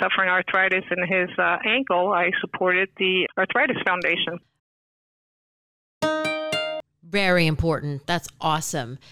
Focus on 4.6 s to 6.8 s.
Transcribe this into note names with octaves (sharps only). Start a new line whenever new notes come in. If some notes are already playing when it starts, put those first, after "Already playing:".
D#4
G5
F5